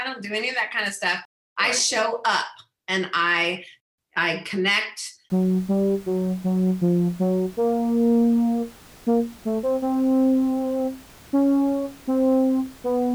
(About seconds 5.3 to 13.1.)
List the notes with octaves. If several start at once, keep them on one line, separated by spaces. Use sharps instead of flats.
F#3
G3
F#3
F#3
F3
F#3
A#3
A#3
A3
C4
C4
C#4
C4
B3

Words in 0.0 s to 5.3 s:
I don't do any of that kind of stuff. I show up and I I connect